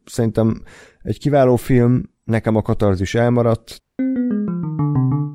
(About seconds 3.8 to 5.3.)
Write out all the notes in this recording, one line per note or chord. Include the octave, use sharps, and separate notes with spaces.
C4
B3
G#3
F3
D#3
D3
C3
D3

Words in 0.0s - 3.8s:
szerintem egy kiváló film, nekem a katarzis elmaradt,